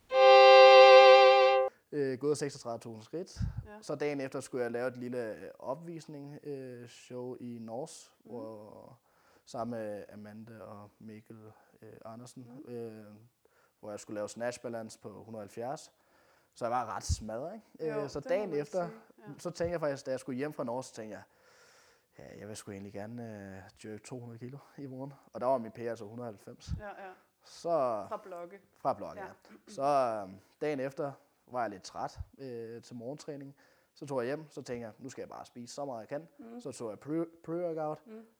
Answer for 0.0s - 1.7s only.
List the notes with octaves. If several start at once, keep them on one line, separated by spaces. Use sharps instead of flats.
G4 C5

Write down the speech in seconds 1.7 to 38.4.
øh, gået 36.000 skridt. Ja. Så dagen efter skulle jeg lave et lille øh, opvisning øh, show i Nors, mm. hvor, sammen med Amanda og Mikkel øh, Andersen, mm. øh, hvor jeg skulle lave snatch balance på 170. Så jeg var ret smadret. Ikke? Jo, øh, så dagen efter, ja. så tænkte jeg faktisk, da jeg skulle hjem fra Norge, så tænkte jeg, ja, jeg vil sgu egentlig gerne øh, jerk 200 kilo i morgen. Og der var min PR altså 190. Ja, ja. Så, fra blokke. Fra blokke, ja. ja. Så øh, dagen efter, var jeg lidt træt øh, til morgentræning. Så tog jeg hjem, så tænkte jeg, nu skal jeg bare spise så meget jeg kan. Mm. Så tog jeg pre-workout, mm.